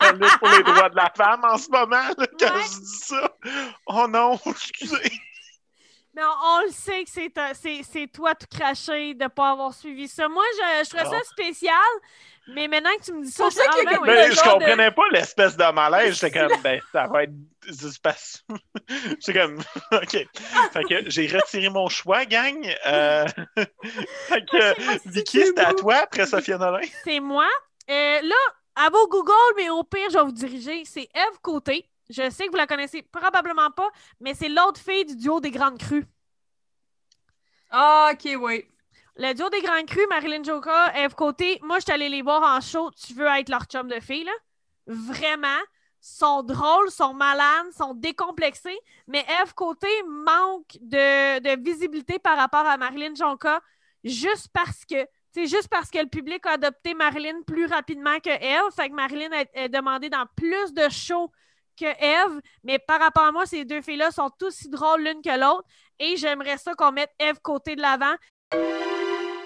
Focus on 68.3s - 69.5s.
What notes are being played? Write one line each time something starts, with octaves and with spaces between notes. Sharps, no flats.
E4 F4 G4 B4 D#5 B5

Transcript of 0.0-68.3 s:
pour les droits de la femme en ce moment, là, quand Ouais. je dis ça. Oh non, excusez. Mais on, on le sait que c'est c'est c'est toi tout craché de ne pas avoir suivi ça. Moi, je, je trouve ça spécial, mais maintenant que tu me dis ça, je ah, ben comme- oui. Mais le je genre de- comprenais pas l'espèce de malaise. J'étais comme, ben, ça va être. pas- J'étais comme, OK. Fait que j'ai retiré mon choix, gang. Euh... fait que, Vicky, c'était à toi après Sophia Nolin. C'est moi. Euh, là, à vos Google, mais au pire, je vais vous diriger. C'est Eve Côté. Je sais que vous la connaissez probablement pas, mais c'est l'autre fille du duo des Grandes Crues. Ah, ok, oui. Le duo des Grandes Crues, Marilyn Joka, Eve Côté, moi, je suis allée les voir en show. Tu veux être leur chum de fille, là? Vraiment. Sont drôles, sont malades, sont décomplexés, mais Eve Côté manque de, de visibilité par rapport à Marilyn Jonca juste parce que c'est juste parce que le public a adopté Marilyn plus rapidement que Eve. Fait que Marilyn a, a demandé dans plus de shows que Eve. Mais par rapport à moi, ces deux filles-là sont aussi drôles l'une que l'autre. Et j'aimerais ça qu'on mette Eve côté de l'avant.